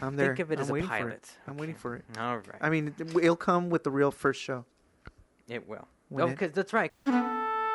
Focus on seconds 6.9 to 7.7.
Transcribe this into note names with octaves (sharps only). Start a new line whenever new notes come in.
C#4
B3 A4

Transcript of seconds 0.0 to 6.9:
I'm there. Think of it I'm as a waiting for it. pilot. I'm waiting for it. All right. I mean, it'll come with the real first show. it will. Oh, because that's right.